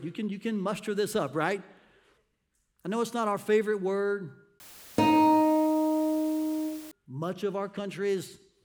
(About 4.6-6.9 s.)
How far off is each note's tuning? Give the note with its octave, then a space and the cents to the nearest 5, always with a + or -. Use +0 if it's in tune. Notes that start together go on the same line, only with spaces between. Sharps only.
D#4 +0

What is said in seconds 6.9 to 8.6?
Much of our country is